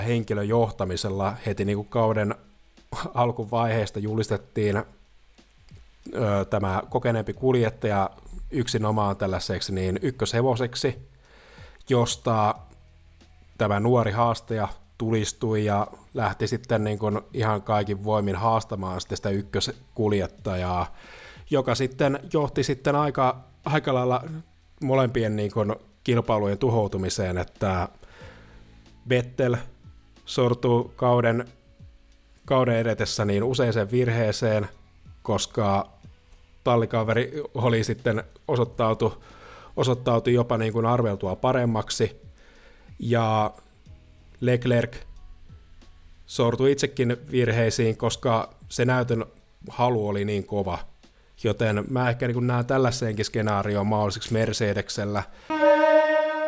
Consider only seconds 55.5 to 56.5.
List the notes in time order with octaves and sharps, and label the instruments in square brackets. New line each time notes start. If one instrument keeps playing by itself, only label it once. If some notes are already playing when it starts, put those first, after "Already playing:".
Already playing: [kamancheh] D#4
[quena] D5
D#5
D#5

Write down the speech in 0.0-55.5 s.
henkilöjohtamisella. Heti niin kuin kauden alkuvaiheesta julistettiin ö, tämä kokeneempi kuljettaja yksinomaan tällaiseksi niin ykköshevoseksi, josta tämä nuori haastaja tulistui ja lähti sitten niin kuin ihan kaikin voimin haastamaan sitten sitä ykköskuljettajaa, joka sitten johti sitten aika, aika lailla molempien niin kuin kilpailujen tuhoutumiseen, että Vettel sortuu kauden, kauden edetessä niin useiseen virheeseen, koska tallikaveri oli sitten osoittautu, osoittautui jopa niin kuin arveltua paremmaksi, ja Leclerc sortui itsekin virheisiin, koska se näytön halu oli niin kova. Joten mä ehkä niin näen tällaiseenkin skenaarioon mahdolliseksi Mercedeksellä,